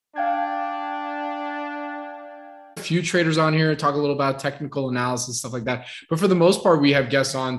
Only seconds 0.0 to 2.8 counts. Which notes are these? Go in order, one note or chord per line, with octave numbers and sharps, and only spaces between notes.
D4 F5 G5 G#6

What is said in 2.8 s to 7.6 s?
few traders on here talk a little about technical analysis, stuff like that. But for the most part, we have guests on